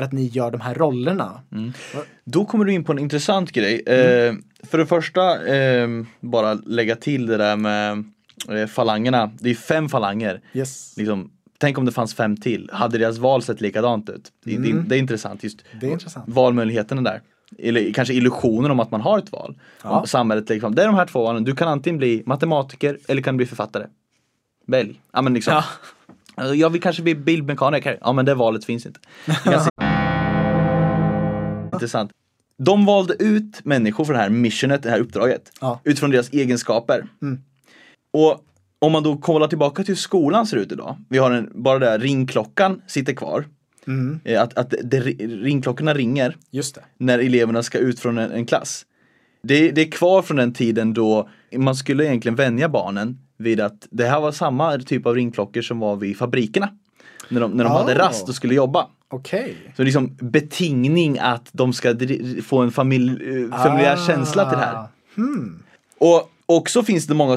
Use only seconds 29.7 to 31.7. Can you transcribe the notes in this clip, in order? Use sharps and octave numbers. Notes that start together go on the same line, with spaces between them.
C#2 G#2 E3 C4